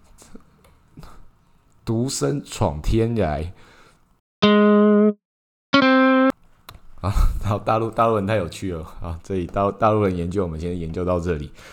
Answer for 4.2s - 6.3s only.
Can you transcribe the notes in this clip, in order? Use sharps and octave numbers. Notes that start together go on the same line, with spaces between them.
G#3
C#4
C4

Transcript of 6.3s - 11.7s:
啊！好，大陆大陆人太有趣了啊！这里大大陆人研究，我们先研究到这里。